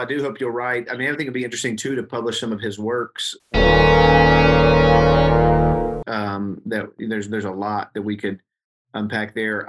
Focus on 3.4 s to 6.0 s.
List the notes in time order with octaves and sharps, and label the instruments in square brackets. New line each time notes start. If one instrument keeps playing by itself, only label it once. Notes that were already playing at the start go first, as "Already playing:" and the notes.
[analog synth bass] D#1 [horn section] A#2 [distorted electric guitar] C#4 [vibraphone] A4 B4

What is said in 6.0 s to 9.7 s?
Um, that there's there's a lot that we could unpack there.